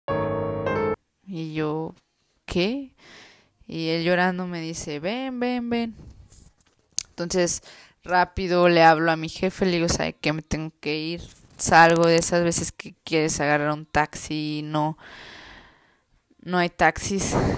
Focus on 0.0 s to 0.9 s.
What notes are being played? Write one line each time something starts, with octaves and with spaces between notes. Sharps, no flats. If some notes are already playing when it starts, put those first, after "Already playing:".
G#1 F#2 D#3 A3 C#5
F#2 D#3 G#3 C5
A4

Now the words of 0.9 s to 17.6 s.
Y yo, ¿qué? Y él llorando me dice, ven, ven, ven. Entonces, rápido le hablo a mi jefe, le digo, ¿sabe qué? Me tengo que ir. Salgo de esas veces que quieres agarrar un taxi y no, no hay taxis.